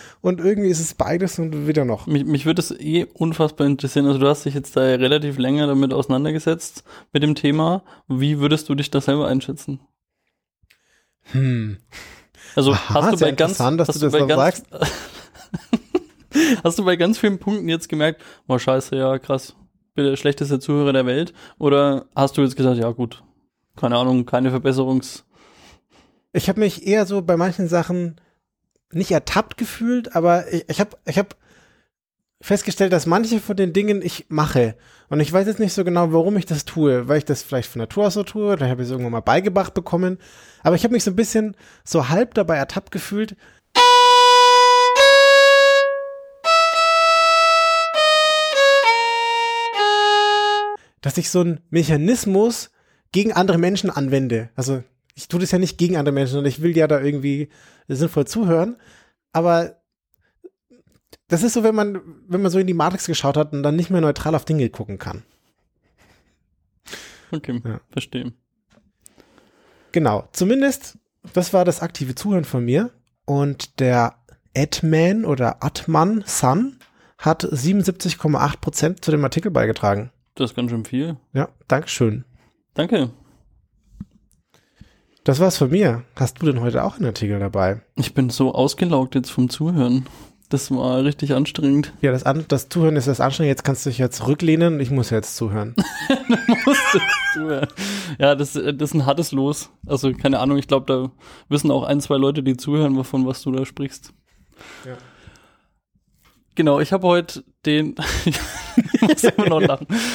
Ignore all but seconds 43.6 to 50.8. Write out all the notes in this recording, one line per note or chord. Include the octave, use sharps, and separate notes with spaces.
B4
C#5
E5
E5
D#5
C#5
A#4
G#4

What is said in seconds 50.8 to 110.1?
dass ich so einen Mechanismus gegen andere Menschen anwende. Also ich tue das ja nicht gegen andere Menschen, sondern ich will ja da irgendwie sinnvoll zuhören. Aber das ist so, wenn man, wenn man so in die Matrix geschaut hat und dann nicht mehr neutral auf Dinge gucken kann. Okay, ja. verstehe. Genau, zumindest, das war das aktive Zuhören von mir. Und der Adman oder Atman Sun hat 77,8 Prozent zu dem Artikel beigetragen. Das ist ganz schön viel. Ja, Dankeschön. Danke. Das war's von mir. Hast du denn heute auch einen Artikel dabei? Ich bin so ausgelaugt jetzt vom Zuhören. Das war richtig anstrengend. Ja, das, An das Zuhören ist das anstrengend. Jetzt kannst du dich jetzt zurücklehnen. Ich muss jetzt zuhören. du musst jetzt zuhören. Ja, das, das ist ein hartes Los. Also, keine Ahnung. Ich glaube, da wissen auch ein, zwei Leute, die zuhören, wovon was du da sprichst. Ja. Genau, ich habe heute den. ich muss immer noch lachen.